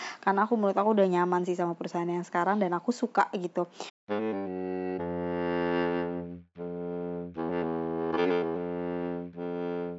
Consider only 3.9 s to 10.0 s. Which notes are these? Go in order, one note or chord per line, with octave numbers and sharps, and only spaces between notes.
G#2
A2
G2
F#2
F2
F2
E2
F2
E2
E2
F2
F#2
F2
E2
F2
F2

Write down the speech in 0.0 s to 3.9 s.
karena aku menurut aku udah nyaman sih sama perusahaan yang sekarang dan aku suka gitu